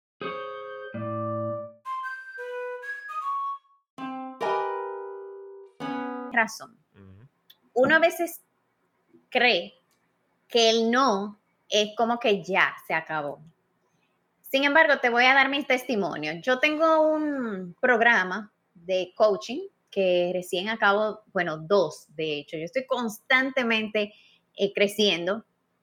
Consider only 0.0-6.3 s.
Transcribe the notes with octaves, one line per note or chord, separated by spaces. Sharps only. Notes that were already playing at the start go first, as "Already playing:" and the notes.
G#4 C5 C#5 G6
A2 D5
C6
G6
B4
G#6
D#6
C#6
C4
G4 A#4 B4 D#5 G#5
B3 C#4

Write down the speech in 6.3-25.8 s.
razón. Uno a veces cree que el no es como que ya se acabó. Sin embargo, te voy a dar mis testimonios. Yo tengo un programa de coaching que recién acabo, bueno, dos, de hecho, yo estoy constantemente eh, creciendo.